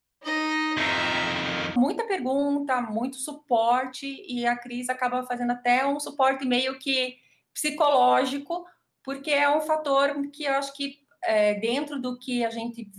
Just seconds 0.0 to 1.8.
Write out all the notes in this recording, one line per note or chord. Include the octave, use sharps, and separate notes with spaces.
D#4 D#5
F2 D#3 E5 A#5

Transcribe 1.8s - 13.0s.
muita pergunta, muito suporte, e a Cris acaba fazendo até um suporte meio que psicológico, porque é um fator que eu acho que é, dentro do que a gente